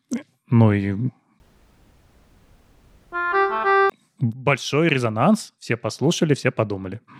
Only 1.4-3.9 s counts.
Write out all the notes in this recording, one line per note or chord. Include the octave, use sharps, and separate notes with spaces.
F4
G4
A3
G4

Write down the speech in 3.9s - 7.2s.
большой резонанс, все послушали, все подумали.